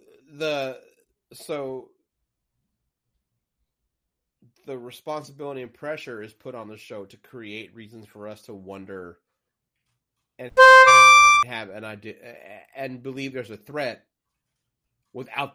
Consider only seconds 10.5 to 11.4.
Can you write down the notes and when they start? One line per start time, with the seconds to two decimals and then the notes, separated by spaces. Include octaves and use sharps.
10.59 C5
10.87 D6